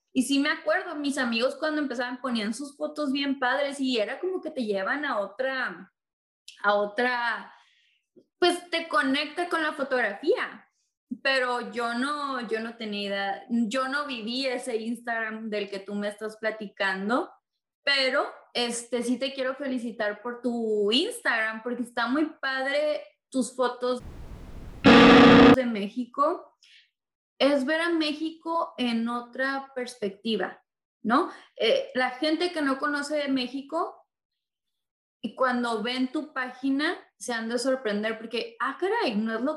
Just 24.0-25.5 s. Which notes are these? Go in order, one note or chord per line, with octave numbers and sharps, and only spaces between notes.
A#3 B3 C#4